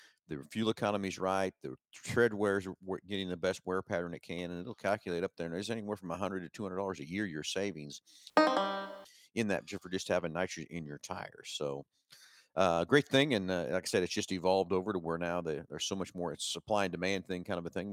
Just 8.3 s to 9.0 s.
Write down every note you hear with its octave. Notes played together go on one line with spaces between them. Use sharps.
D#4
C4
G3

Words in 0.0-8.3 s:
the fuel economy's right, the tread wears getting the best wear pattern it can, and it'll calculate up there. And there's anywhere from 100 to 200 dollars a year your savings